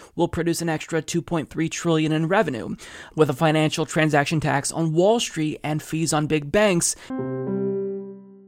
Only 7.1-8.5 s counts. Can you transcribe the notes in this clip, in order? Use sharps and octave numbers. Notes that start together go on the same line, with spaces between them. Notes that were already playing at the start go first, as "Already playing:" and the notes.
Already playing: C4
C3
G3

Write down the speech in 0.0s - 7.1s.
will produce an extra 2.3 trillion in revenue, with a financial transaction tax on Wall Street and fees on big banks